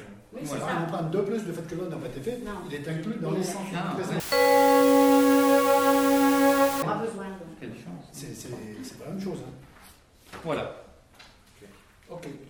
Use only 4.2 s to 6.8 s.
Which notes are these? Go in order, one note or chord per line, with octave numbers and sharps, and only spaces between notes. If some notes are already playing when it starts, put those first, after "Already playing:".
C#4 B4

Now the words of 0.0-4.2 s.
Oui, ça. un emprunt de plus de fait que l'autre n'a pas été fait, Non. il est inclus dans les 100 Ah, On présents.